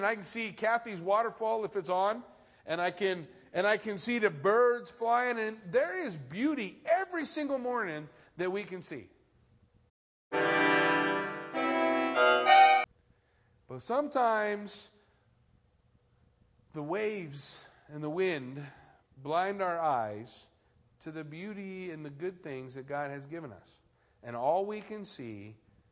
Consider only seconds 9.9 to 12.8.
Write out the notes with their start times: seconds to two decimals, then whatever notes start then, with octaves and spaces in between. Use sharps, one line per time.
10.33 G2 B2 D3 E3 G3
11.54 B2 F#3 C4 E4
12.15 B2 D#5 F5
12.46 D#5 F#5 G5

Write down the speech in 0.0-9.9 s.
I can see Kathy's waterfall if it's on. And I can and I can see the birds flying. And there is beauty every single morning that we can see.